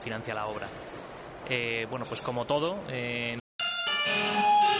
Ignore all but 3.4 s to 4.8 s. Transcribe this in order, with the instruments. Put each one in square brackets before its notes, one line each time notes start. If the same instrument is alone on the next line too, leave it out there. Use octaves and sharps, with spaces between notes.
[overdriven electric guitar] F5
D5
G#3 B3
G#5
G4 G#4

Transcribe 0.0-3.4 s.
financia la obra. Eh, bueno, pues como todo, eh, en